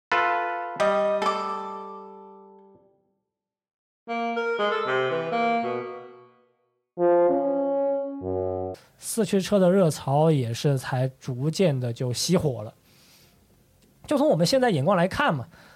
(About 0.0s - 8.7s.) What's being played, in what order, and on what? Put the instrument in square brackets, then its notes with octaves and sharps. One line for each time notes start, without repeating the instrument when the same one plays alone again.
[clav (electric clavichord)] F4 A4 B4
[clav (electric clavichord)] G3 [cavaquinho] D#5
[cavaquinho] A4 D6
[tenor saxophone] A#3
A#4
G#3
A4
C3
E3
A#3
B2
[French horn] F3
C#4
F#2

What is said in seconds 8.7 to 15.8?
四驱车的热潮也是才逐渐的就熄火了。就从我们现在眼光来看嘛，